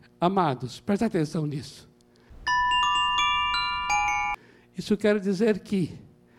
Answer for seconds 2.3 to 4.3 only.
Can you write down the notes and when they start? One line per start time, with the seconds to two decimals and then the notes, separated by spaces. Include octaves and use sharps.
2.47 B5 A6
2.71 F7
2.83 D6
2.95 F7
3.18 D6 D7
3.54 F6
3.90 G#5 D7
4.08 C#7